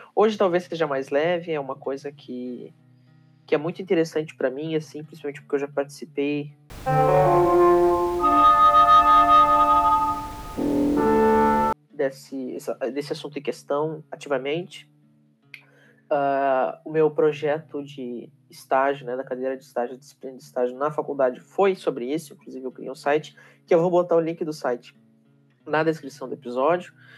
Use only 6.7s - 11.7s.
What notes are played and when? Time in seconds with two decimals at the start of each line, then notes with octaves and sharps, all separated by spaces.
6.86 D3 C4
7.07 F#3
7.23 F3 F4
7.44 F4
8.20 D4 F5 A5 D#6
10.57 E1
10.96 D2 D4 A4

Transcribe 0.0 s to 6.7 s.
Hoje talvez seja mais leve, é uma coisa que, que é muito interessante para mim, assim, principalmente porque eu já participei